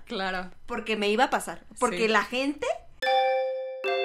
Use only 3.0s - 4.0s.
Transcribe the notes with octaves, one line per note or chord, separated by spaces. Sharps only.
C5 G5 A6
G4 C5 F5